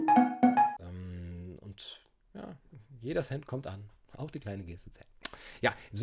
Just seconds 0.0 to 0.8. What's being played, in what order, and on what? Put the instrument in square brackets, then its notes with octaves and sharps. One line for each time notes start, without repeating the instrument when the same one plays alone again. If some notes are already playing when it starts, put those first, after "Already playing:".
Already playing: [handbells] D#4
G#5
B3 F#5
B3 F#5
G#5